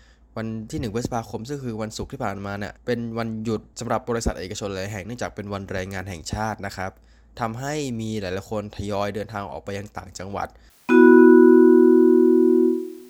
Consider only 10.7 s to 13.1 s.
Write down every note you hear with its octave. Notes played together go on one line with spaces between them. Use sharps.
B3 E4 F#4